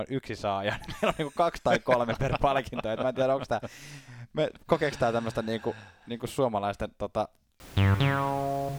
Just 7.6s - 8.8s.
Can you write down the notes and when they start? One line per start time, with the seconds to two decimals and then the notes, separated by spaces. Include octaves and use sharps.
7.77 G2
8.00 C#3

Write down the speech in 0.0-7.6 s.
on yksi saaja, meillä on niin kaksi tai kolme per palkinto. Et mä en tiedä, onko tämä, me, kokeeko tämä tämmöistä niin kuin, niin kuin suomalaisten tota,